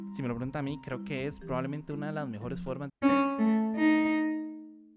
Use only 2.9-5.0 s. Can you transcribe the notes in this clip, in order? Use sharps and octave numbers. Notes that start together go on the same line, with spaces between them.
C#4
A3
D#4